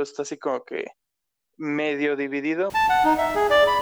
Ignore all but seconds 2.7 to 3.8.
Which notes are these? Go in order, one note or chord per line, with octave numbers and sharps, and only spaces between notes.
A5
F#5
D#4
E5
G#4
D5
B5